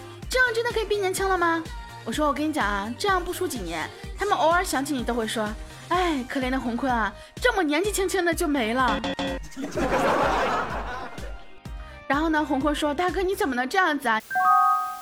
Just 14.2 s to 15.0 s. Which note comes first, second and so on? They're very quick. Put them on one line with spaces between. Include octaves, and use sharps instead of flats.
G6 F#5 C#6 D#6 G5